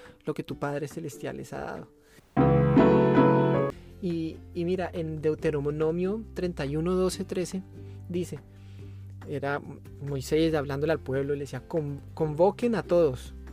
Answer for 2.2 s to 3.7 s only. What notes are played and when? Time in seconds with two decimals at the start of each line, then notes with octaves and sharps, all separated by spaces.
2.37 C#2 C#3 E3
2.76 C#3 F#3 A3 E4 B4
3.15 C#3 F#3 A3 E4 B4
3.54 G#4 C#5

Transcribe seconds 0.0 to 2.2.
lo que tu Padre Celestial les ha dado.